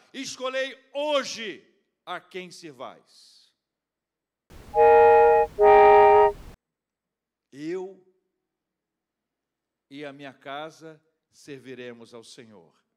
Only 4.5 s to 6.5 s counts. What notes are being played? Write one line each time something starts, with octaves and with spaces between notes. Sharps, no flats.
A#4 D#5 G#5
G#4 D#5 G5 A#5